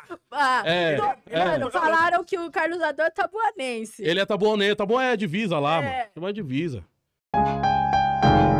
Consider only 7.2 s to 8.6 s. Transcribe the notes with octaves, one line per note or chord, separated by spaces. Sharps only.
C#2 C#3 G#3 G#5
G5
G5
F1 F2 D#3 G#3 G5